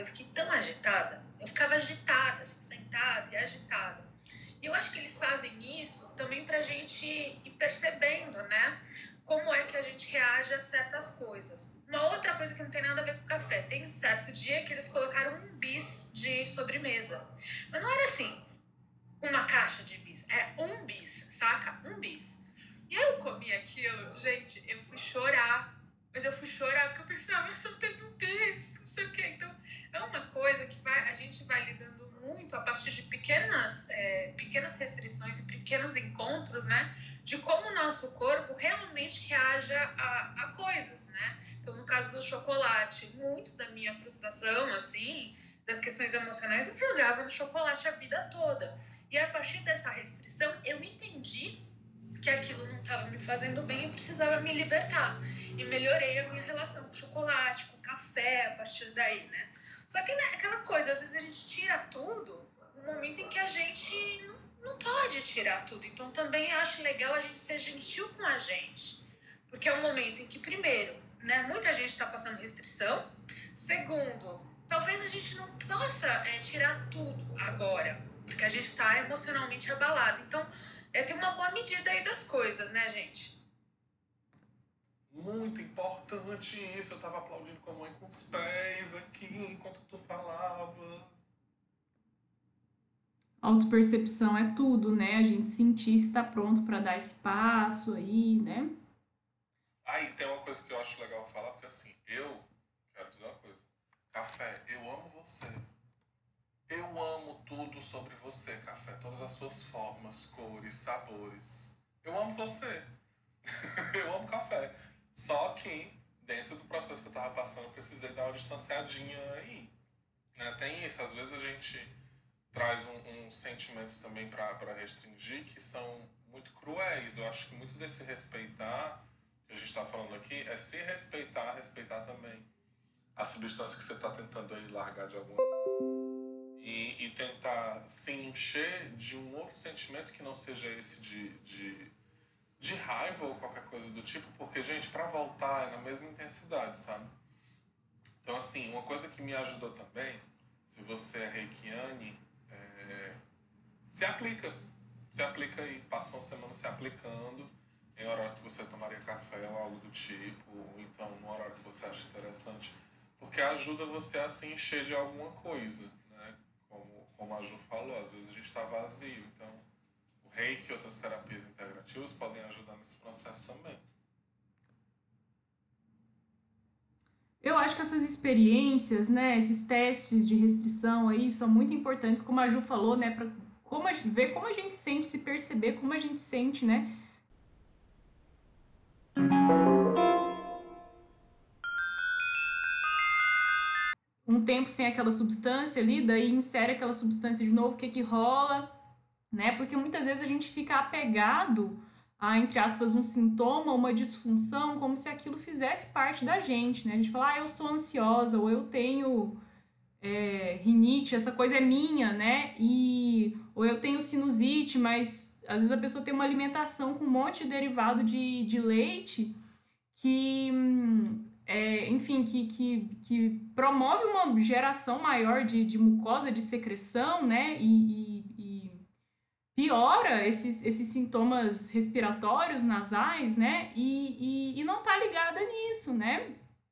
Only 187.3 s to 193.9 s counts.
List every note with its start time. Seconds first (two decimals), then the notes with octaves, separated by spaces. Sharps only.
189.17 C#3 F#3 C#4
189.30 F#3 C#4 G#5
189.49 E3
189.66 C3
189.84 D#3
189.96 E4 F4
191.64 F6
191.78 G6
191.98 F#6
192.20 D#7
192.35 E7
192.64 G6
192.84 D#6
192.99 C7
193.19 F#6
193.34 F#6
193.48 G6
193.75 A6